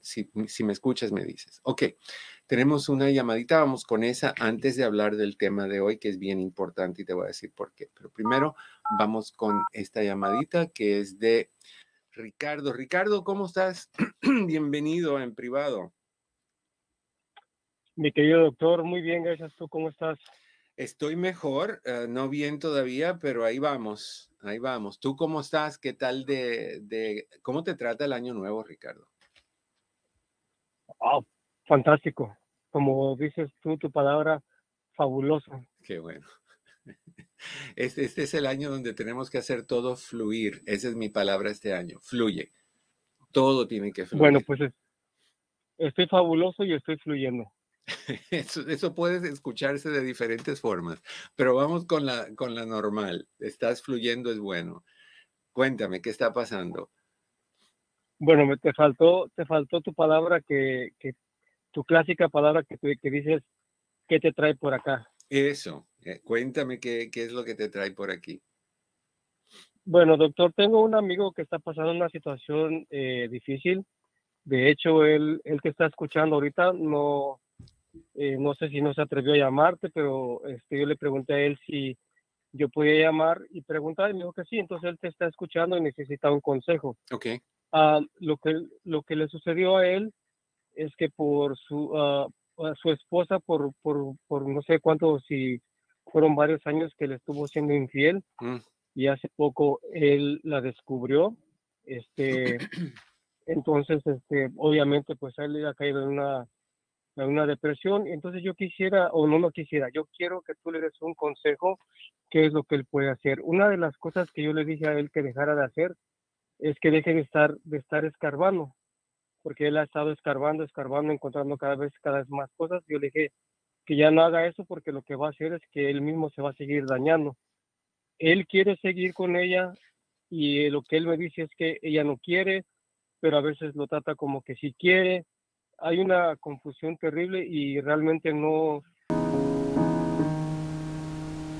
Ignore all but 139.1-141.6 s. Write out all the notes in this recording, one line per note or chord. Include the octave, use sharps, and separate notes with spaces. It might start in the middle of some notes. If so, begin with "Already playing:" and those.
Already playing: C#3 E3 G#3 B3 D#4
C#3
E3 G#3 B3 D#4
D#3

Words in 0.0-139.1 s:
Si, si, me escuchas, me dices. Ok, tenemos una llamadita. Vamos con esa antes de hablar del tema de hoy, que es bien importante y te voy a decir por qué. Pero primero vamos con esta llamadita que es de Ricardo. Ricardo, ¿cómo estás? Bienvenido en privado. Mi querido doctor, muy bien, gracias. ¿Tú cómo estás? Estoy mejor, eh, no bien todavía, pero ahí vamos, ahí vamos. ¿Tú cómo estás? ¿Qué tal de, de cómo te trata el año nuevo, Ricardo? Oh, fantástico. Como dices tú, tu palabra, fabuloso. Qué bueno. Este, este es el año donde tenemos que hacer todo fluir. Esa es mi palabra este año, fluye. Todo tiene que fluir. Bueno, pues estoy fabuloso y estoy fluyendo. Eso, puede escucharse de diferentes formas, pero vamos con la, con la normal. Estás fluyendo, es bueno. Cuéntame, ¿qué está pasando? Bueno, te faltó, te faltó tu palabra que, que tu clásica palabra que, que dices, ¿qué te trae por acá? Eso, eh, cuéntame qué, qué es lo que te trae por aquí. Bueno, doctor, tengo un amigo que está pasando una situación eh, difícil. De hecho, él, él que está escuchando ahorita no, eh, no sé si no se atrevió a llamarte, pero este, yo le pregunté a él si yo podía llamar y preguntar, y me dijo que sí, entonces él te está escuchando y necesita un consejo. Ok. Ah, lo, que, lo que le sucedió a él es que por su, uh, su esposa, por, por, por no sé cuánto, si fueron varios años que le estuvo siendo infiel, mm. y hace poco él la descubrió, este, entonces, este, obviamente, pues él ha caído en una una depresión. Entonces yo quisiera, o no lo quisiera, yo quiero que tú le des un consejo, qué es lo que él puede hacer. Una de las cosas que yo le dije a él que dejara de hacer es que deje de estar, de estar escarbando, porque él ha estado escarbando, escarbando, encontrando cada vez, cada vez más cosas. Yo le dije que ya no haga eso porque lo que va a hacer es que él mismo se va a seguir dañando. Él quiere seguir con ella y lo que él me dice es que ella no quiere, pero a veces lo trata como que sí quiere, hay una confusión terrible y realmente no,